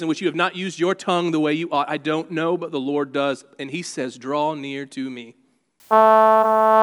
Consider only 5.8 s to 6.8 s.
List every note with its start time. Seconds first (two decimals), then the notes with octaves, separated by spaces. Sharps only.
5.92 A3
6.44 A3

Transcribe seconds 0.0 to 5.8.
in which you have not used your tongue the way you ought. I don't know, but the Lord does. And He says, Draw near to me,